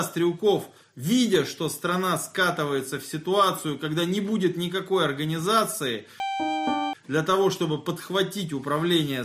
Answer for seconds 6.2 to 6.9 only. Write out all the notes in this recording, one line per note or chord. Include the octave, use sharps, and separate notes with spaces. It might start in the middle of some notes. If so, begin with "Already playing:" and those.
Already playing: G5
D#4
D4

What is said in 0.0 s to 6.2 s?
Стрелков, видя, что страна скатывается в ситуацию, когда не будет никакой организации